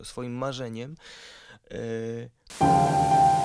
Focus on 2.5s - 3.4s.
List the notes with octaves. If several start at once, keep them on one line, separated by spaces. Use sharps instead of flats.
E1 D#2 C#3 F3 G5
G5
G5